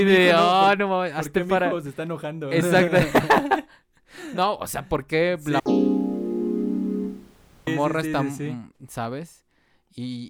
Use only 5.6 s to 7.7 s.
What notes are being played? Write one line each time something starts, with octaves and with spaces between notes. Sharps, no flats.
G3 A#3 C4 D4 F4 G#4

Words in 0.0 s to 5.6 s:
mi de, no? oh, ¿Por- no mames, ¿Por hazte qué mi para... hijo se está enojando? Exacto. No, o sea, ¿por qué la